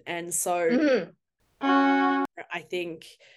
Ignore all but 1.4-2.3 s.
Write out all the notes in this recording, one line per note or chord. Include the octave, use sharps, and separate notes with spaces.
C#4 F#4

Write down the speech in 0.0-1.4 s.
And so mm.